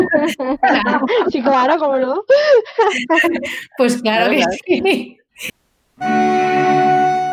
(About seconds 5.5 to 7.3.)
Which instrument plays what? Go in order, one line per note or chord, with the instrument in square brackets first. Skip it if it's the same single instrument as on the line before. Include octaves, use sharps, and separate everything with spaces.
[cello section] D3 A3 F#4 [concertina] F#5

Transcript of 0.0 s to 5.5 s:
sí, claro, ¿cómo no? pues claro que sí.